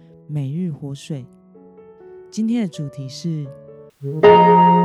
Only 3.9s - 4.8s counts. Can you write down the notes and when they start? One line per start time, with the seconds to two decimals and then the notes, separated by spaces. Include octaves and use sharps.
4.01 C#3
4.12 D#3
4.22 F3 G#4 D#5 A#5